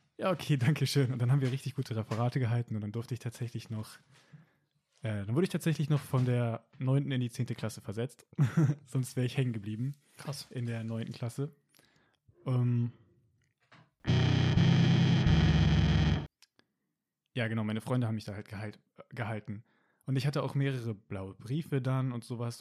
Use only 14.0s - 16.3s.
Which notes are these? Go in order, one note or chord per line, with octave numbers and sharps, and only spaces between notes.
F#2 B2 D#3
G#2 C3 E3 F3
G1 D2 G#2 E3